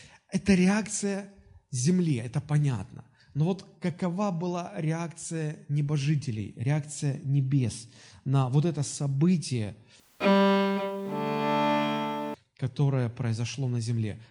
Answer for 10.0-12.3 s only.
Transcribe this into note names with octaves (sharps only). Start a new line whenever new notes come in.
G3
D3 A3 D4